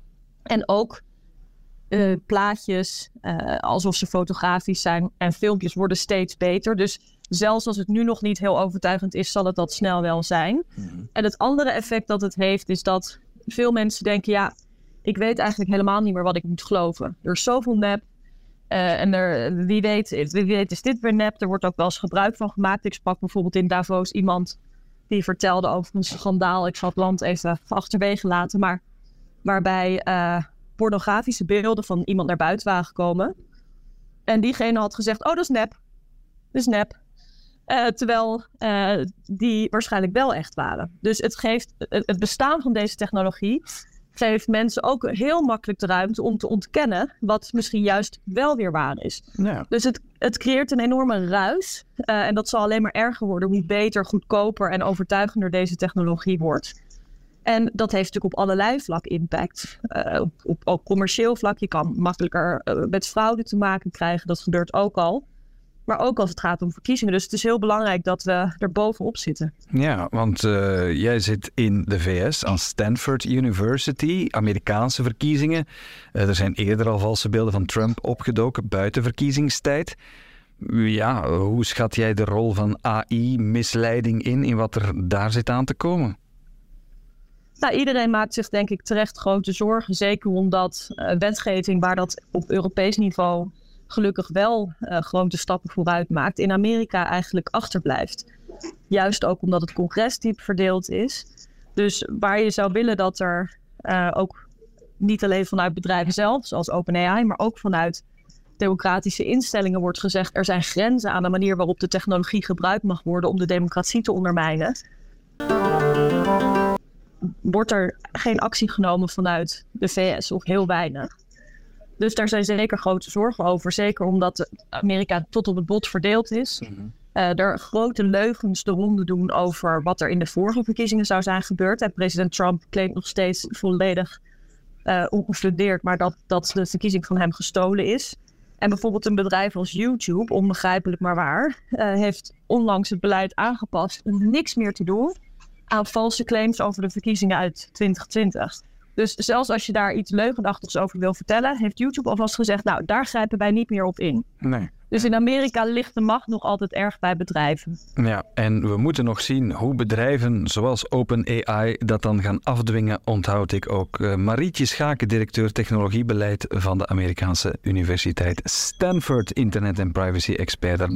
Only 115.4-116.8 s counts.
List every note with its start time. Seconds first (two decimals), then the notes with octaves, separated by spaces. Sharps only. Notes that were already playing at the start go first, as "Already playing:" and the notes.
Already playing: A#3 D4
115.49 A3 G4
115.59 G3
115.64 D#3 A3
115.79 D3 D4
115.94 D3 A3
116.10 F3 C4
116.25 G3 D5
116.40 G3 C4
116.55 G4